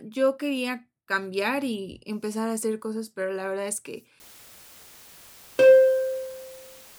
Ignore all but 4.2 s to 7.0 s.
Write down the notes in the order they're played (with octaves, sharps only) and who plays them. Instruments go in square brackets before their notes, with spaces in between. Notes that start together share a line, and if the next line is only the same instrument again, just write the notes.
[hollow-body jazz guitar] C5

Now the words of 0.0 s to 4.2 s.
Yo quería cambiar y empezar a hacer cosas, pero la verdad es que